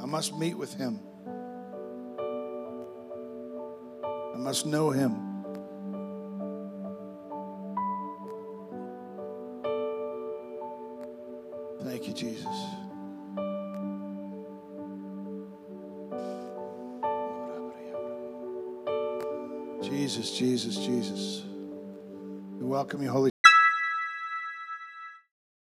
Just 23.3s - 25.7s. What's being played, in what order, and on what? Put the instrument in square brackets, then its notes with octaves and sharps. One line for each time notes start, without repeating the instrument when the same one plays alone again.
[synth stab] E6 G#6 B6